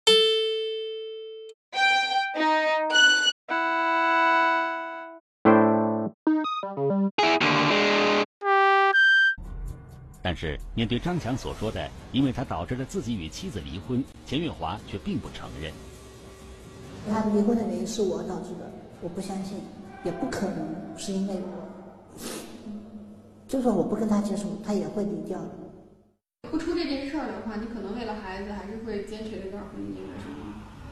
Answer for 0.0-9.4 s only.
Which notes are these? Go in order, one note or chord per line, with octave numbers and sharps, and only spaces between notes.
A4
G5
D#4
F#6
E4 F#5
A2 A3 D4 E4 C5 G5
D#4
D#6
G3
C#3
G3
E4 G#4
D#2 D3
G#3 D4
G4
G6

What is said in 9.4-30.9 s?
但是，面对张强所说的，因为他导致了自己与妻子离婚，钱月华却并不承认。他离婚的原因是我导致的，我不相信，也不可能是因为我。就算我不跟他接触，他也会离掉的。不出这件事儿的话，你可能为了孩子还是会坚持这段婚姻，是吗？